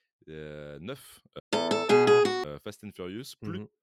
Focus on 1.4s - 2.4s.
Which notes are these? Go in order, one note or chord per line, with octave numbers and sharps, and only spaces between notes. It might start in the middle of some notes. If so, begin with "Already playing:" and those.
E2 A4
A4
B2 G#4
G#4
F#4